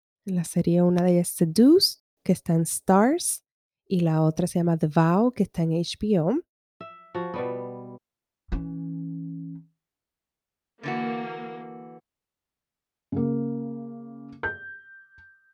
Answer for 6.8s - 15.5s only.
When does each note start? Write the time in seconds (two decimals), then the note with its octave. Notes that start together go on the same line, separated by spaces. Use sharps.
6.81 E5
7.15 F3 F#4
7.34 B2 G3 B3
8.52 E3 C#4
10.83 D3 E3 A#3 F#4
13.12 C#3 A#3
14.43 G6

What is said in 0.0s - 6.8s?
La serie, una de ellas Seduce, que está en Stars, y la otra se llama The Vow, que está en HBO.